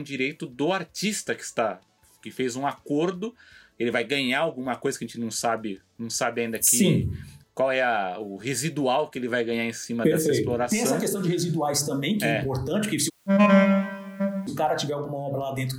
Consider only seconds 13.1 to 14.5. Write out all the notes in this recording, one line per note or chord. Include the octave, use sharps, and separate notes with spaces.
G3
G#3
G3
G3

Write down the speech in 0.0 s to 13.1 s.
direito do artista que está que fez um acordo, ele vai ganhar alguma coisa que a gente não sabe, não sabe ainda que sim qual é a, o residual que ele vai ganhar em cima Perfeito. dessa exploração. Tem essa questão de residuais também, que é. é importante, porque se